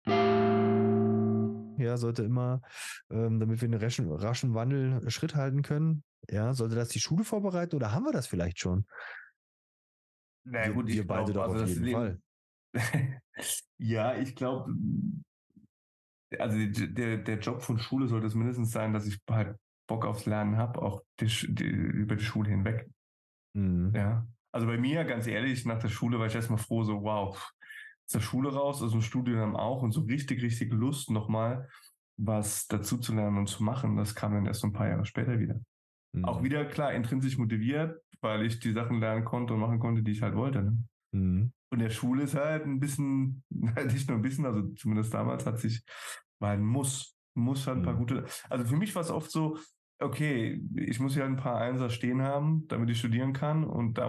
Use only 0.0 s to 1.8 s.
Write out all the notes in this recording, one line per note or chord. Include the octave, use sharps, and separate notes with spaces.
A2 G4 F5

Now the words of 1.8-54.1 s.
Ja, sollte immer, ähm, damit wir einen raschen, raschen Wandel Schritt halten können. Ja, sollte das die Schule vorbereiten oder haben wir das vielleicht schon? Na naja, gut, wir, wir beide glaub, doch also auf jeden Leben, Fall. ja, ich glaube, also der, der Job von Schule sollte es mindestens sein, dass ich halt Bock aufs Lernen habe, auch die, die, über die Schule hinweg. Mhm. Ja. Also bei mir, ganz ehrlich, nach der Schule war ich erstmal froh, so, wow, aus der Schule raus, aus dem Studium auch und so richtig, richtig Lust nochmal was dazu zu lernen und zu machen. Das kam dann erst ein paar Jahre später wieder. Mhm. Auch wieder klar intrinsisch motiviert, weil ich die Sachen lernen konnte und machen konnte, die ich halt wollte. Ne? Mhm. Und der Schule ist halt ein bisschen, nicht nur ein bisschen, also zumindest damals hat sich, war ein Muss, muss halt ein paar mhm. gute, also für mich war es oft so, okay, ich muss ja ein paar Einser stehen haben, damit ich studieren kann und da